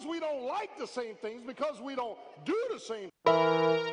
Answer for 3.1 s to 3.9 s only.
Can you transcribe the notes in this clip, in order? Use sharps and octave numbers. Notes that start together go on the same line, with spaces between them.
E3 A#4 E5 B5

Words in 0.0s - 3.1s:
we don't like the same things, because we don't do the same